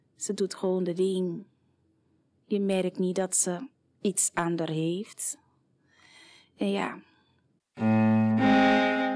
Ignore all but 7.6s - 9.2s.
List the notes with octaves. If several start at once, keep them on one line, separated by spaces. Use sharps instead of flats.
A2
G#3 C4